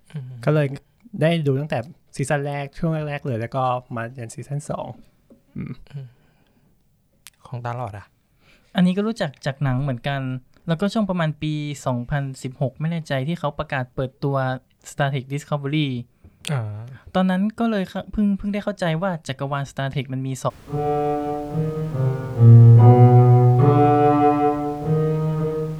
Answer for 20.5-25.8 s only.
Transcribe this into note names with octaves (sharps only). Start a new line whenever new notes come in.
D3
D#3
C3
A#2
B2
D3
D#3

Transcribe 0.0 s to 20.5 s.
ก็เลยได้ดูตั้งแต่ซีซั่นแรกช่วงแรก ๆ เลย แล้วก็มาจนซีซั่นสองของตลอดอะอันนี้ก็รู้จักจากหนังเหมือนกันแล้วก็ช่วงประมาณปี 2016 ไม่แน่ใจที่เขาประกาศเปิดตัว Star Trek Discovery อ่า ตอนนั้นก็เลยเข้าเพิ่งเพิ่งได้เข้าใจว่าจักรวาล Star Trek มันมี